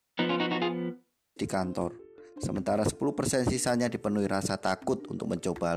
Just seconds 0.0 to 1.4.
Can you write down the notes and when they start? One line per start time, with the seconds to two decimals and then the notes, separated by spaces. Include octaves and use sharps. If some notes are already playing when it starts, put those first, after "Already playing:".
0.19 F3 B3 D#4
0.29 C#4 F4
0.40 D#4 F#4
0.51 D#4 F#4
0.62 F4 G#4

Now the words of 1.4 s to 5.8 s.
di kantor, sementara 10% sisanya dipenuhi rasa takut untuk mencoba